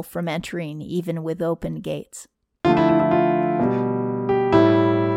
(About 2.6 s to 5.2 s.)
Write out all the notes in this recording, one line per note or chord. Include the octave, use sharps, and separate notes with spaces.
D3 F3 A3 F4
E4
E4
E4
F4
B2 G3
G4
A2 G3 E4